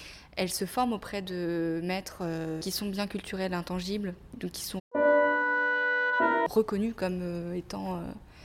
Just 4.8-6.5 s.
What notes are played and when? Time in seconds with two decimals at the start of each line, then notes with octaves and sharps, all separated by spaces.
4.94 D4 B4 D5
6.12 B4
6.20 E4 A#4 E5